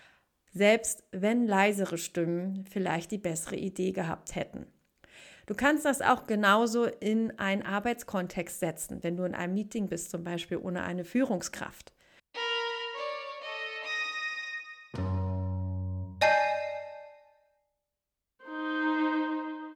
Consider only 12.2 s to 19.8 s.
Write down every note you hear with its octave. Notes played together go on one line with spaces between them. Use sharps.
A#4 B5
C#5 D5
A4 D#5
D#6 A#6
B1 F#2
D5 D#5 G#5 A5 G6 C7
D#4 C5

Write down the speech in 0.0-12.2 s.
Selbst wenn leisere Stimmen vielleicht die bessere Idee gehabt hätten. Du kannst das auch genauso in einen Arbeitskontext setzen, wenn du in einem Meeting bist, zum Beispiel ohne eine Führungskraft.